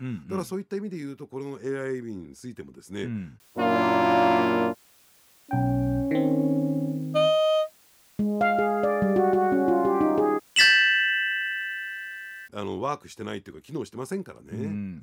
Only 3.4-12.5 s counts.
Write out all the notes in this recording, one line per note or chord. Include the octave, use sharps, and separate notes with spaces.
F#2 A#2 A#3 D4 E4 F4
B1 C#4 G5
D#3 C4
D#5
G#3
F5
G#4
D5
G3
F#4
F#4
C#4
F4
G4
D#4
G#4
G6 A6 B6 E7 F#7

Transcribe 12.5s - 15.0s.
あのワークしてないっていうか機能してませんからね、ん。